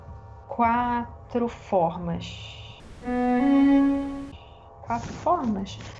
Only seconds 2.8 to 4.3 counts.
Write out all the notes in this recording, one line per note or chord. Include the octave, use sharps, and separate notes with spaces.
B3
C#4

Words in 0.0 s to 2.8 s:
quatro formas.